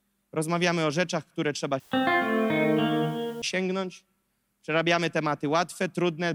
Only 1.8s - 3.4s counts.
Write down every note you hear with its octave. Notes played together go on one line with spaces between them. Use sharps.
C4
F4
A3
D#3 D#4
A#3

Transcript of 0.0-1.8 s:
Rozmawiamy o rzeczach, które trzeba